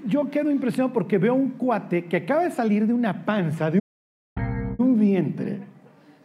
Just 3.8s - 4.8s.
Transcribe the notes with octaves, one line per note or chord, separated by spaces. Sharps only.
G1 C2 A#2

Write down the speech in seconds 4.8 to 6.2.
un vientre.